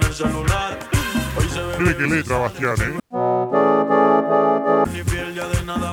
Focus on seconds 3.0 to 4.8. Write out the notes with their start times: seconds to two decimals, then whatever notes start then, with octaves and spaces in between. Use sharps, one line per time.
3.13 B2 F#3 B3
3.52 E3 A3 C#4 G#4 D5
3.89 E3 A3 C#4 G#4 D5
4.28 E3 A3 C#4 G#4 D5
4.65 E3 A3 C#4 G#4 D5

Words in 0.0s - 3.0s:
Mire qué letra, Bastián, ¿eh?